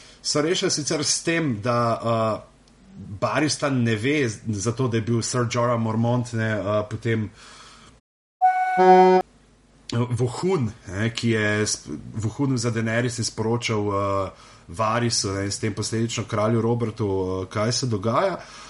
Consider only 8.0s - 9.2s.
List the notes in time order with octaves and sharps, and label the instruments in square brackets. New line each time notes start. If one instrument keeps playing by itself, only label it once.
[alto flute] F#5
[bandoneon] F#3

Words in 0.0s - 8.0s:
so rešili sicer s tem, da uh, Baristan ne ve, zato da je bil Sir Jorah Mormont, ne, uh, potem.